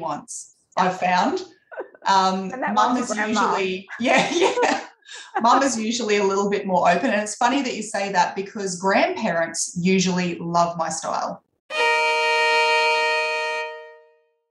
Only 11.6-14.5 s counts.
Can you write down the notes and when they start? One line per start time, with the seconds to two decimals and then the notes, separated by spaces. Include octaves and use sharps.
11.72 A#4 D#5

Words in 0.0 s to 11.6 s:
wants. I've found. Um, mum is usually yeah yeah. mum is usually a little bit more open, and it's funny that you say that because grandparents usually love my style.